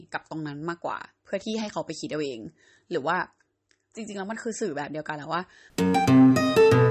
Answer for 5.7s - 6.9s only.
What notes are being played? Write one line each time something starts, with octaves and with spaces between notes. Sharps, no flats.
F#2
G5
C3
D#5
A4
B2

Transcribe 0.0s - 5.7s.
กับตรงนั้นมากกว่า เพื่อที่ให้เขาไปคิดเอาเองหรือว่าจริงๆแล้วมันคือสื่อแบบเดียวกันและว่า